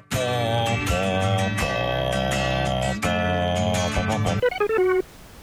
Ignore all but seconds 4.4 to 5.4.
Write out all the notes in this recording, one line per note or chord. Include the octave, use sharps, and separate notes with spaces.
B4
F#5
G#4
A4
F#4